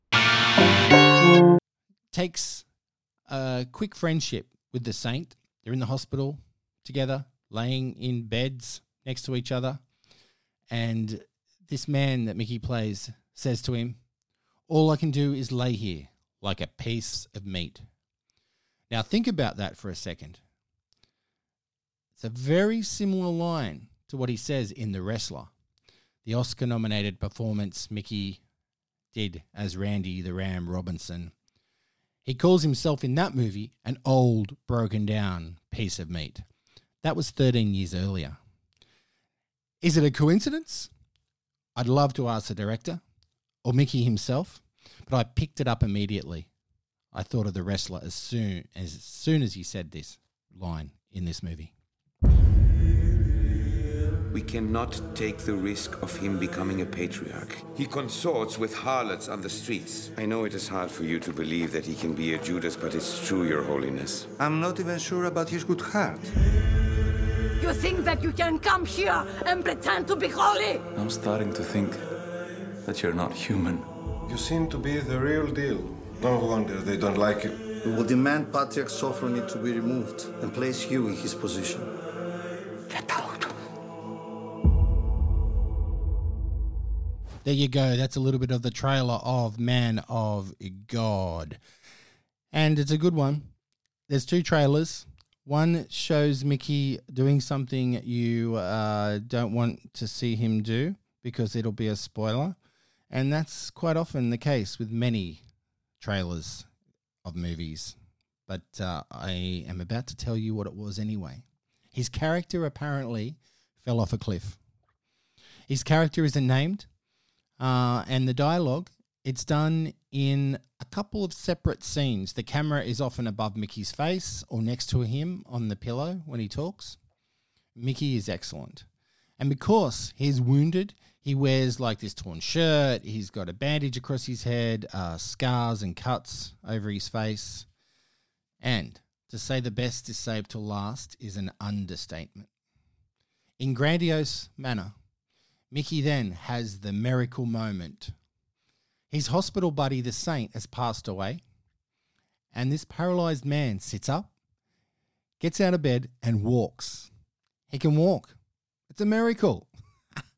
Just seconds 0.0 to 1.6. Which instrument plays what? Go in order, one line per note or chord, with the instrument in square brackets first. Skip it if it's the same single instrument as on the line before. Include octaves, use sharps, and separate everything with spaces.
[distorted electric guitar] A#2 A3 [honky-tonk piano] D6 F6
[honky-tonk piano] G2 F3
[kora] D3 [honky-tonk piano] G4 C5 [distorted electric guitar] C#5
[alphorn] F3